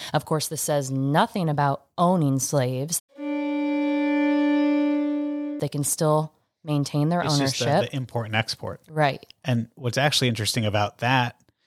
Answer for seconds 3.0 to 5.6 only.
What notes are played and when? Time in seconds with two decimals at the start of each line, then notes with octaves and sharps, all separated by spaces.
3.14 D4 C#5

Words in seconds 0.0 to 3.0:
Of course, this says nothing about owning slaves.